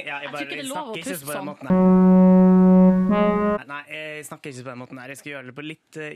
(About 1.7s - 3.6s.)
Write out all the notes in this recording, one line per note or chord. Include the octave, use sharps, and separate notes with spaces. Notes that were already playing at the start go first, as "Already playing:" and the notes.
Already playing: F#3
G#3